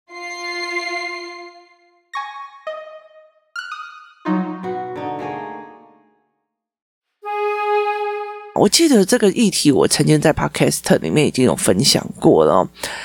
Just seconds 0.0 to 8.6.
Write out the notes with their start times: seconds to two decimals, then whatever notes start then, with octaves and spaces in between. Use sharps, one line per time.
0.11 F4 C7
2.13 G#5 C#6 A#6
2.67 D#5
3.56 F6 F#6
3.71 D#6
4.25 F#3 D#4 F4
4.63 B2 F#4
4.96 D3 D#4
5.19 A3 A#3 G#4 D#5
7.22 G#4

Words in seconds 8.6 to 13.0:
我记得这个议题，我曾经在 Podcast 里面已经有分享过了。